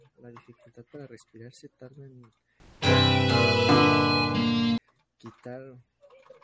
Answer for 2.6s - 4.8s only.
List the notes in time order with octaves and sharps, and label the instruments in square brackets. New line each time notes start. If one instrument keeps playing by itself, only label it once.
[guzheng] G2 C3 E3 [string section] B4 E5 [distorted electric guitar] G5
[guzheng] A#2 [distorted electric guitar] G#5
[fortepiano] D3 [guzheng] D#5
[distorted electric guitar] A#3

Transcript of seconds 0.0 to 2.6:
La dificultad para respirar se tarda en